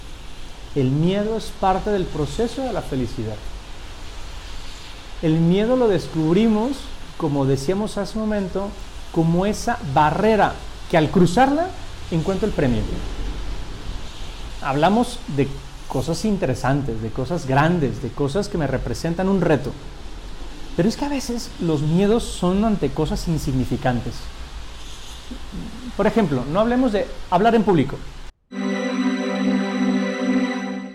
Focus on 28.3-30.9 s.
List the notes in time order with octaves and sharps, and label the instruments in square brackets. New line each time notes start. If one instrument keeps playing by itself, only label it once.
[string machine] G3 B3 C4 B6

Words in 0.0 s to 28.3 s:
El miedo es parte del proceso de la felicidad. El miedo lo descubrimos, como decíamos hace un momento, como esa barrera que al cruzarla encuentro el premio. Hablamos de cosas interesantes, de cosas grandes, de cosas que me representan un reto. Pero es que a veces los miedos son ante cosas insignificantes. Por ejemplo, no hablemos de hablar en público